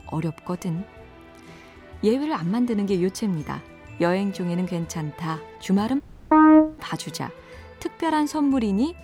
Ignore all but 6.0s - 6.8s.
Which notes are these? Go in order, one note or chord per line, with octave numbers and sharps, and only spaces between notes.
D#4